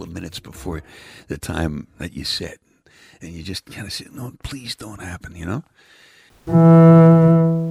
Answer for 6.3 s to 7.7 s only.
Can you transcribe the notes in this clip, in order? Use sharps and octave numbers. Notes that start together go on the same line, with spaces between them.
E3